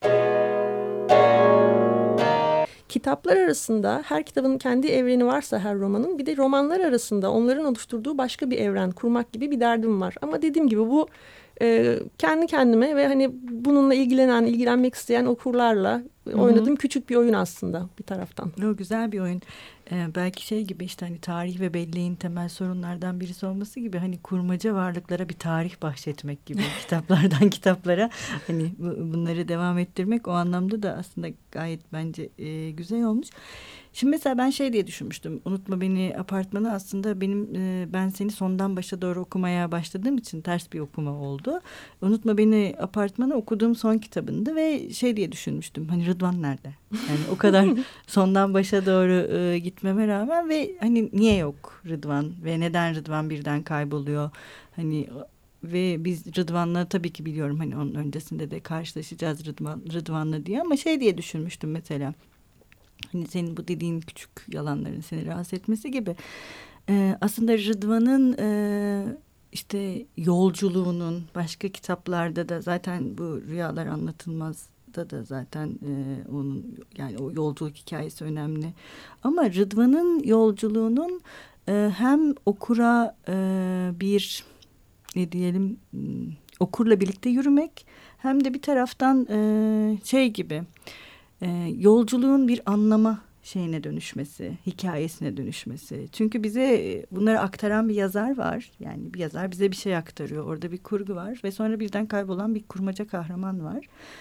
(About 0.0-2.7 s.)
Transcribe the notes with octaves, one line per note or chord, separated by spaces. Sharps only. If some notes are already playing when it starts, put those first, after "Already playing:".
B2 G#3 B3 F4
A#2 G#3 C#4 F#4
D#3 A#3 D#4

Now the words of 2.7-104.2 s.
kitaplar arasında her kitabın kendi evreni varsa her romanın bir de romanlar arasında onların oluşturduğu başka bir evren kurmak gibi bir derdim var. Ama dediğim gibi bu e, kendi kendime ve hani bununla ilgilenen, ilgilenmek isteyen okurlarla Hı-hı. oynadığım küçük bir oyun aslında bir taraftan. O güzel bir oyun. Ee, belki şey gibi işte hani tarih ve belleğin temel sorunlardan birisi olması gibi hani kurmaca varlıklara bir tarih bahşetmek gibi kitaplardan kitaplara hani bu, bunları devam ettirmek o anlamda da aslında gayet bence e, güzel olmuş. Şimdi mesela ben şey diye düşünmüştüm. Unutma beni apartmanı aslında benim e, ben seni sondan başa doğru okumaya başladığım için ters bir okuma oldu. Unutma beni apartmanı okuduğum son kitabındı ve şey diye düşünmüştüm. Hani Rıdvan nerede? Yani o kadar sondan başa doğru e, gitmeme rağmen ve hani niye yok Rıdvan ve neden Rıdvan birden kayboluyor? Hani ve biz Rıdvan'la tabii ki biliyorum hani onun öncesinde de karşılaşacağız Rıdvan, Rıdvan'la diye ama şey diye düşünmüştüm mesela hani senin bu dediğin küçük yalanların seni rahatsız etmesi gibi e, aslında Rıdvan'ın e, işte yolculuğunun başka kitaplarda da zaten bu rüyalar anlatılmaz da da zaten e, onun yani o yolculuk hikayesi önemli ama Rıdvan'ın yolculuğunun e, hem okura e, bir ne diyelim okurla birlikte yürümek hem de bir taraftan e, şey gibi e, yolculuğun bir anlama şeyine dönüşmesi, hikayesine dönüşmesi. Çünkü bize e, bunları aktaran bir yazar var. Yani bir yazar bize bir şey aktarıyor. Orada bir kurgu var ve sonra birden kaybolan bir kurmaca kahraman var.